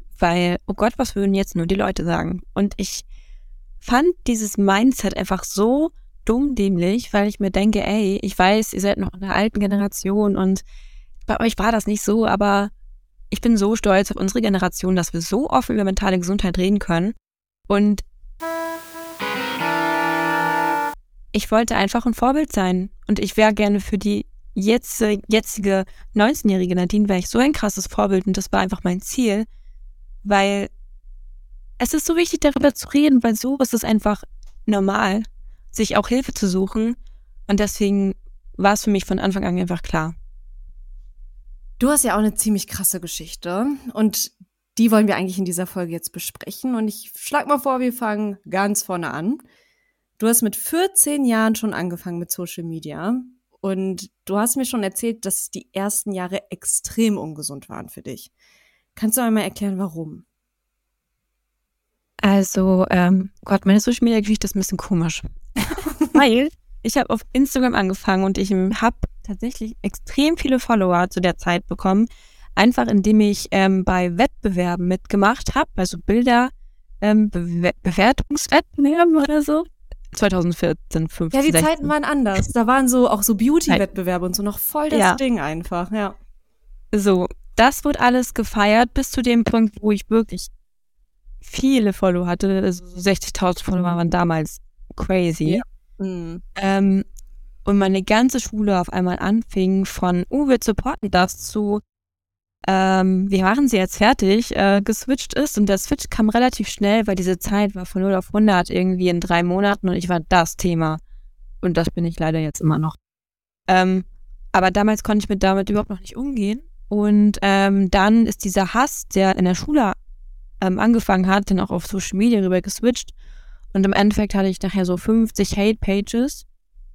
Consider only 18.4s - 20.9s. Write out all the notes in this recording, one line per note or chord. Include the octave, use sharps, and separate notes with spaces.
E4
E4
G#3 C#4 B4
C4 A#4
E3 D4 A#4 A5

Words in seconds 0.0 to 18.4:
Weil, oh Gott, was würden jetzt nur die Leute sagen? Und ich fand dieses Mindset einfach so dumm dämlich, weil ich mir denke, ey, ich weiß, ihr seid noch in der alten Generation und bei euch war das nicht so, aber ich bin so stolz auf unsere Generation, dass wir so offen über mentale Gesundheit reden können. Und